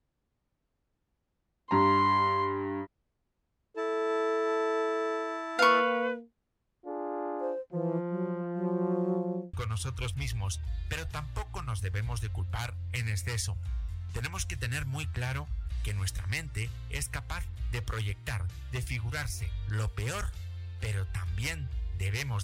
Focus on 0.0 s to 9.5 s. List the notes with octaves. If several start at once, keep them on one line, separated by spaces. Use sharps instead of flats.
G2 A#5 C6
E4 A4 A5
A#3 B4 F5 C#6
D4 F4 G#4
C5
E3 F3
F#3
F#3